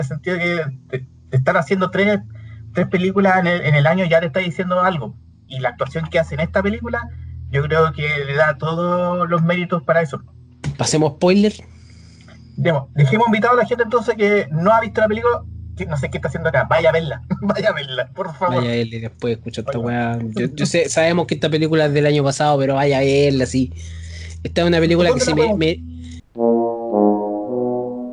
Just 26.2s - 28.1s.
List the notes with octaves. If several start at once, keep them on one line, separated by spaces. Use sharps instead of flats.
A#2
G#2
B2